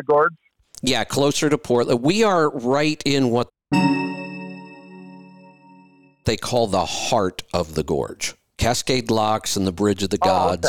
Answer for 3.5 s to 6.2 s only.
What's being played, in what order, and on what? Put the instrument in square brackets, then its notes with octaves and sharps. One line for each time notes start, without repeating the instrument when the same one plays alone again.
[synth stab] D3 F#3 C#4 A#5 E7